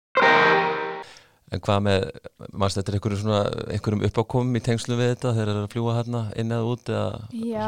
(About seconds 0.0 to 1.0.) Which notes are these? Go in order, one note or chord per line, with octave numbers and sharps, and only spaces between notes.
C5
G4 A#4